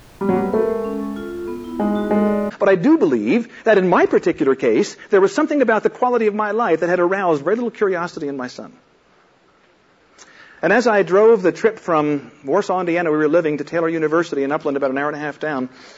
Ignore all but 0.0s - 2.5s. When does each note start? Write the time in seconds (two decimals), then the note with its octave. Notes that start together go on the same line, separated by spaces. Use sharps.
0.21 G3 B3
0.29 F#3
0.36 G3 B4
0.53 A3 A#4
0.69 G#3
0.84 C#4
1.00 A4
1.16 F4
1.32 F4
1.48 B3
1.64 E4
1.79 G#3 D#4
1.95 F#4
2.11 G#3 A4
2.27 D5